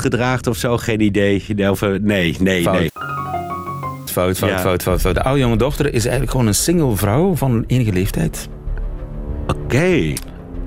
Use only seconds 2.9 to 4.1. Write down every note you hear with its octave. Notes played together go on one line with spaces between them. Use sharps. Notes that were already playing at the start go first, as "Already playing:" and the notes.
D#6
C#3 F6
D#6
F#2 C#6
F#5
F3 F5
F#2 C#6
C#3 C#6
C4 C6